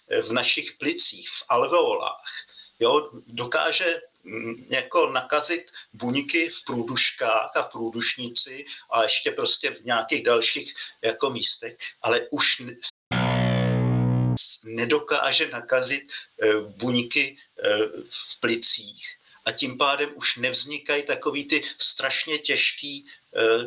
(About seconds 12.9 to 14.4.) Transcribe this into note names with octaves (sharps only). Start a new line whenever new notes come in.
B1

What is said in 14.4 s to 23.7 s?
nedokáže nakazit eh, buňky eh, v plicích a tím pádem už nevznikají takový ty strašně těžký e,